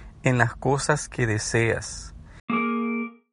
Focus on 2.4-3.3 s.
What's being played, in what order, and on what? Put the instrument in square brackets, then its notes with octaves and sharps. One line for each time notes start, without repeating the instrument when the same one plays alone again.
[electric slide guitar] A#3 G#4 A#4